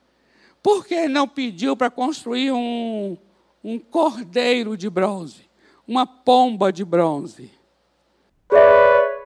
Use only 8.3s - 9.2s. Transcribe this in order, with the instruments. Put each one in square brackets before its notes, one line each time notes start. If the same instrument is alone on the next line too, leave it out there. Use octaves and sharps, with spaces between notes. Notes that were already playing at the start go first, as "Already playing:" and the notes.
[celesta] G#4 E5 [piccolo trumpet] B4 [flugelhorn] C#5 [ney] D5